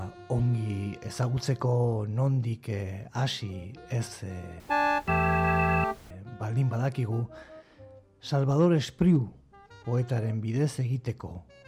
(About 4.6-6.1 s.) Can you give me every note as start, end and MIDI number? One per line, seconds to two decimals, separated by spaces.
4.70 4.98 62
4.70 4.98 80
4.70 4.98 81
5.08 5.83 40
5.08 5.83 52
5.08 5.91 57
5.08 5.91 67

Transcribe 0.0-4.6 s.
ongi ezagutzeko nondik e, hasi ez e,